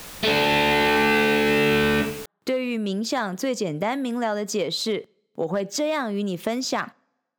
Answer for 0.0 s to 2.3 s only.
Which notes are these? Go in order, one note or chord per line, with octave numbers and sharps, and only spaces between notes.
A3 D4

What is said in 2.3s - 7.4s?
对于冥想最简单明了的解释，我会这样与你分享：